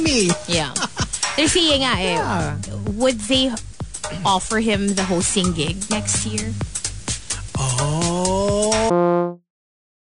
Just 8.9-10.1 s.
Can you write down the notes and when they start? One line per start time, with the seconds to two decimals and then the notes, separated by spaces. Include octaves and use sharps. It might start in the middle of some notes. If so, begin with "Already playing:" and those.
Already playing: F3